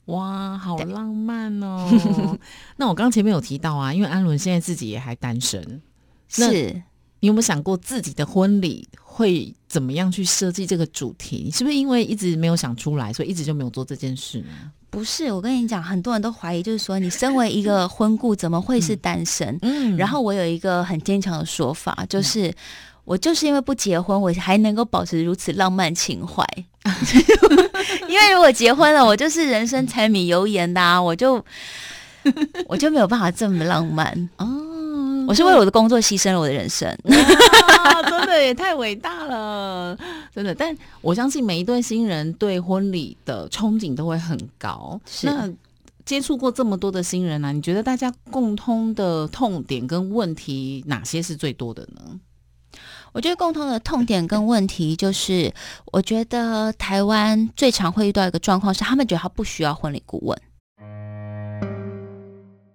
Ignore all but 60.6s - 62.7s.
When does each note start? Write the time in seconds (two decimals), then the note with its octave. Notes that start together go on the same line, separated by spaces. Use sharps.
60.76 G#2
61.62 G3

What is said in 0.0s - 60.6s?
哇，好浪漫哦！那我刚前面有提到啊，因为安伦现在自己也还单身，是。你有没有想过自己的婚礼会怎么样去设计这个主题？你是不是因为一直没有想出来，所以一直就没有做这件事呢？不是，我跟你讲，很多人都怀疑，就是说你身为一个婚顾，怎么会是单身？嗯，然后我有一个很坚强的说法，就是我就是因为不结婚，我还能够保持如此浪漫情怀。因为如果结婚了，我就是人生柴米油盐的，啊我就我就没有办法这么浪漫哦。我是为我的工作牺牲了我的人生，真的也太伟大了，真的。但我相信每一对新人对婚礼的憧憬都会很高。那接触过这么多的新人呢，你觉得大家共通的痛点跟问题哪些是最多的呢？我觉得共通的痛点跟问题就是，我觉得台湾最常会遇到一个状况是，他们觉得他不需要婚礼顾问。